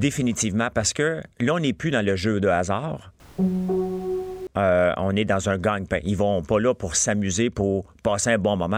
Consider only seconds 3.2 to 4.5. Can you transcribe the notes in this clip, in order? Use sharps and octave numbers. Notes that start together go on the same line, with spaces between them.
F#3
F#4